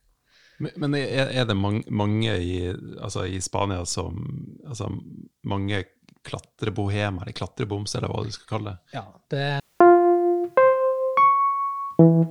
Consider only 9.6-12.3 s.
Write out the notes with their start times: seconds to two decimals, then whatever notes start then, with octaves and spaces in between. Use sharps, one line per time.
9.80 F4
10.57 C5
11.17 C#6
11.99 E3